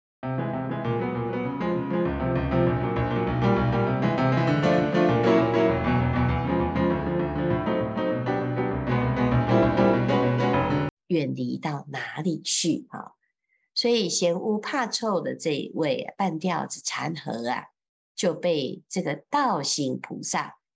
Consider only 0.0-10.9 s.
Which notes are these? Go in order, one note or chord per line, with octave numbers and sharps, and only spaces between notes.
C3
E3 G#3
C3
E3 G#3
A#2
F#3 B3
A#2
F#3 B3
C#3
F3 G#3
C#3
F3 G#3
C#2
C3 F3
C#2
C3 F3
A#1
A#2 F#3
A#1
A#2 F#3
B1
A#2 G3
B1
A#2 G3
C3
E3 G#3
C3
G#3
E3
D3
F3 A3 D4 F4
D3
F3 A3 D4 F4
A#2
F#3 A#3 C#4 E4
A#2
F#3 A#3 C#4 E4
E1
E2 B2 F#3
E1
E2 B2 F#3
E2
C#3 F3 G#3
E2
C#3 F3 G#3
D2
D3 F3
D2
D3 F3
A2
F#3 A3 C4 D#4
A2
F#3 A3 C4 D#4
B2
F#3 B3 D4 G4
B2
F#3 B3 D4 G4
C2
B2 G#3 B3
C2
B2 G#3 B3
A#1
A#2 G3 C4 E4
A#1
A#2 G3 C4 E4
B2
G#3 C#4 F#4 B4
B2
G#3 C#4 F#4 B4
F1
D3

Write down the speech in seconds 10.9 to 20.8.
远离到哪里去啊。所以嫌污怕臭的这一位半吊子禅和啊，就被这个道行菩萨